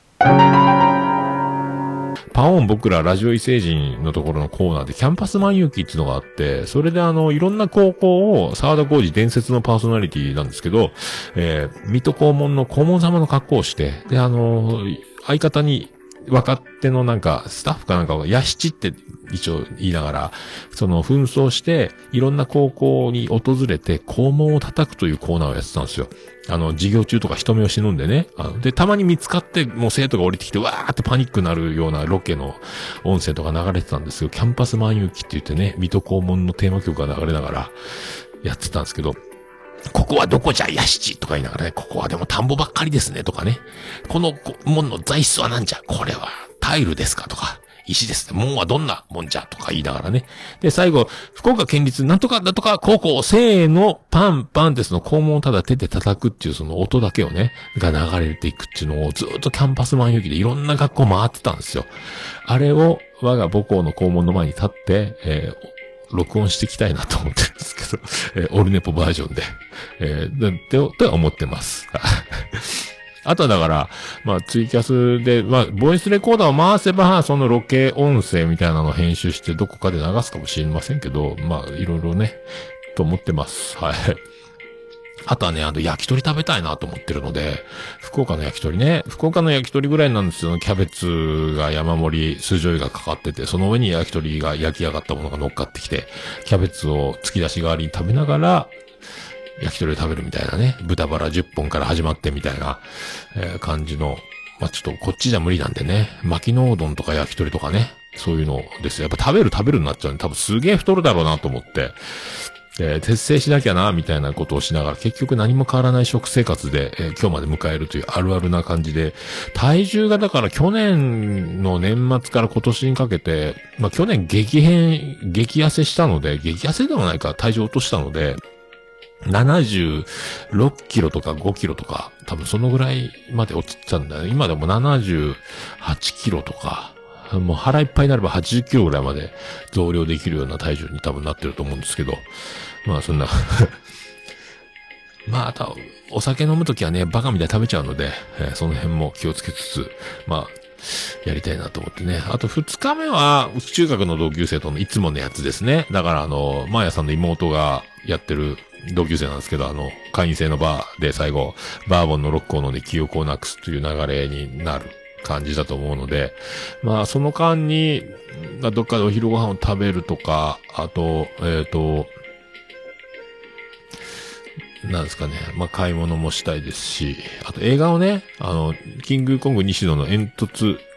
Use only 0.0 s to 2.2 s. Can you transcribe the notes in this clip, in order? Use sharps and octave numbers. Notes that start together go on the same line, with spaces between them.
F#5
C#3 F#3 G5
A#5
B5
G5
A#5